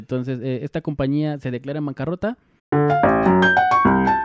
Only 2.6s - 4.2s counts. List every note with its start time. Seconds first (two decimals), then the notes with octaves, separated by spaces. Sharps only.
2.72 D3
2.90 F5
3.03 A1
3.26 F#2
3.42 G6
3.57 F#5
3.71 C#6
3.85 C2
4.07 A5